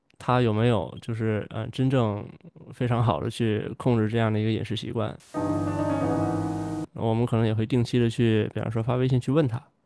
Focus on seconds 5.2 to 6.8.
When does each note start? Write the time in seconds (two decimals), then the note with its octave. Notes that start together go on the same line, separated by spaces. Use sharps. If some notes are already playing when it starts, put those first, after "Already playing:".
5.34 G1 G2 E3 D#4
5.67 D4
5.79 D#4
5.90 C#4
6.01 G#1 G#2 E3 D#4
6.67 D#3